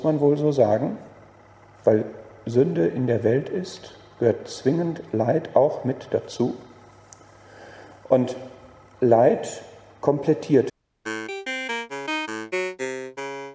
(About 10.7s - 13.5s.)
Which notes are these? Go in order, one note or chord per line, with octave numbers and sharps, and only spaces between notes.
A2
G4
C4
A#3
C#3
D#4
A2
F#3
C3
C#3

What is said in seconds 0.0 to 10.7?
man wohl so sagen, weil Sünde in der Welt ist, gehört zwingend Leid auch mit dazu. Und Leid komplettiert